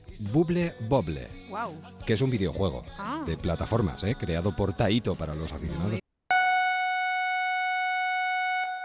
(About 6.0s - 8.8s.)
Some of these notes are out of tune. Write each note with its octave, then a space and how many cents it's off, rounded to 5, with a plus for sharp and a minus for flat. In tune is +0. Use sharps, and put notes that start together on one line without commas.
F#5 -5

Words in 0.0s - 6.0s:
Bubble Bobble Wow. que es un videojuego Ah. de plataformas, ¿eh? creado por Taito para los aficionados.